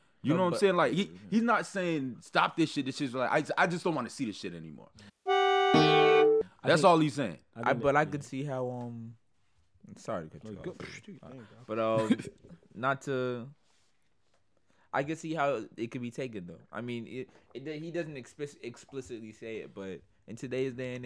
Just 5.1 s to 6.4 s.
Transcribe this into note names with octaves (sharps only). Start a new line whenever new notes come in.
G4 F#5
D#3 A3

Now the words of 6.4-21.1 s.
I That's think- all he's saying. I, think but that- I yeah. could see how um sorry to cut you off. There. But um not to I could see how it could be taken though. I mean, it, it he doesn't explic- explicitly say it, but in today's day and